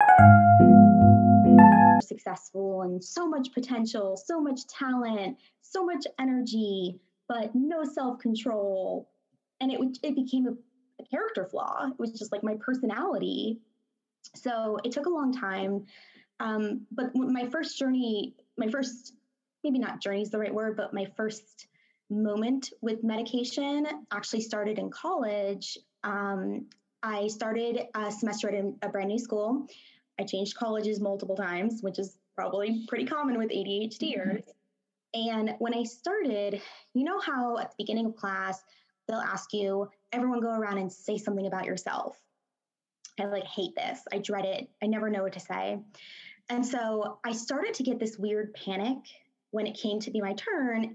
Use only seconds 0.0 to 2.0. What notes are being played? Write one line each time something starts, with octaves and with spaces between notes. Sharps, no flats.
G#5
F#5
G#2 F5
F3 G#3 B3
G#2
F3 G#3 B3
A5
G#5